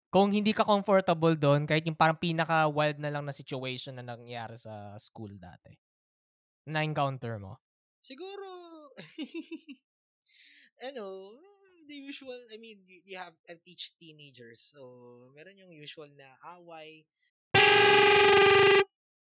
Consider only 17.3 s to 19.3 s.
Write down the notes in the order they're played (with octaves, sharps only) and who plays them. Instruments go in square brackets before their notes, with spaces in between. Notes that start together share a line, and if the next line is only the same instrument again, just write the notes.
[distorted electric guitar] G4 G#4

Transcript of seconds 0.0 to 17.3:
kung hindi ka comfortable doon, kahit yung parang pinaka wild na lang na situation na nangyari sa school dati. Na encounter mo. Siguro, ano, the usual, I mean, you, you have, I teach teenagers. So, meron yung usual na away,